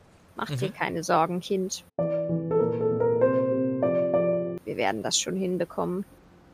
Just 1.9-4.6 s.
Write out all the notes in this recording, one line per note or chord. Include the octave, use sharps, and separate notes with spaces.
E3 D5
E3
A4
A#2 A#4
A4
A#2
A#4
C3 C5
C3
F3 D5
F3 D5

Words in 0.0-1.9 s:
Mach dir Mhm. keine Sorgen, Kind.